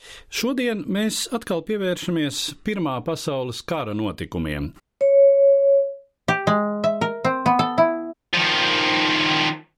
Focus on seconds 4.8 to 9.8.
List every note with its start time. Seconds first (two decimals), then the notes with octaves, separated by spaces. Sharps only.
5.01 C#5
6.28 G4
6.47 G#3
6.84 E5
7.01 A#4
7.25 C4
7.46 B3
7.59 A4
7.78 E4
8.34 D#3 F3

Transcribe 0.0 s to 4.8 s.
Šodien mēs atkal pievēršamies Pirmā pasaules kara notikumiem.